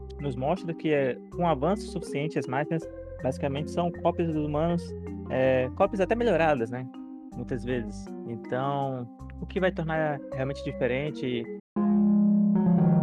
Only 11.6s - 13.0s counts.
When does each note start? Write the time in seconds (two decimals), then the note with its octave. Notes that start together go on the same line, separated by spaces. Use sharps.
11.76 F3 G#3
12.55 F#3
12.66 F3
12.77 D#3 F#3